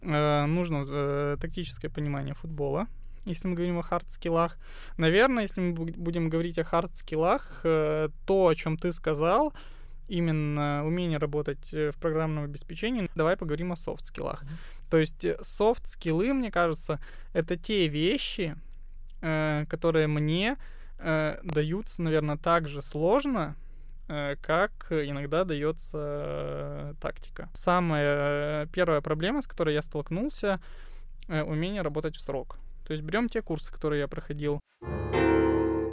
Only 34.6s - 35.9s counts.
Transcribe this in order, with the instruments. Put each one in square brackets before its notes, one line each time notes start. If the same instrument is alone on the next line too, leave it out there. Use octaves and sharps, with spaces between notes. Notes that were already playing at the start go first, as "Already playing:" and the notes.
[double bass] D2 G#2 [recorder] F4
[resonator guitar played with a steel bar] A#3 C4 A4 [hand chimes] E4 F#4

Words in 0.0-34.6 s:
Э, нужно э, тактическое понимание футбола, если мы говорим о хардскиллах. Наверное, если мы будем говорить о хардскиллах, э, то, о чем ты сказал, именно умение работать э, в программном обеспечении, давай поговорим о софт-скиллах. Mm-hmm. То есть софт-скиллы, мне кажется, это те вещи, э, которые мне э, даются, наверное, так же сложно, Э, как иногда дается э, тактика. Самая э, первая проблема, с которой я столкнулся, умение работать в срок. То есть берем те курсы, которые я проходил.